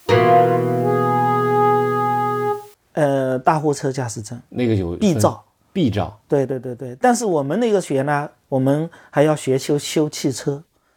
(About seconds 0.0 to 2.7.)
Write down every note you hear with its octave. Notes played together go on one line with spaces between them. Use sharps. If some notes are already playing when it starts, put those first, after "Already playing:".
B2 E3 A#3 F4
G#4